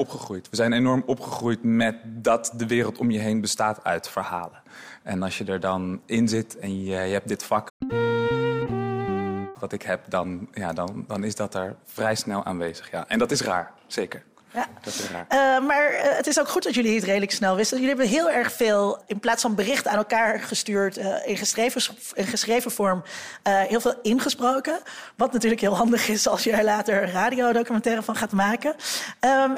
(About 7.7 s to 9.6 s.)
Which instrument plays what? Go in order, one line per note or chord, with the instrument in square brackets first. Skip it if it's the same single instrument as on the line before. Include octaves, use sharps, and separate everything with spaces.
[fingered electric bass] C4
[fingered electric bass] A#2 A#3 [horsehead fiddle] A#4
[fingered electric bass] C3 C4
C4
[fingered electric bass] A#2 A#3 [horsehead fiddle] G4
[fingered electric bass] G2 G3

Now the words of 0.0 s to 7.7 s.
opgegroeid. We zijn enorm opgegroeid met dat de wereld om je heen bestaat uit verhalen. En als je er dan in zit en je, je hebt dit vak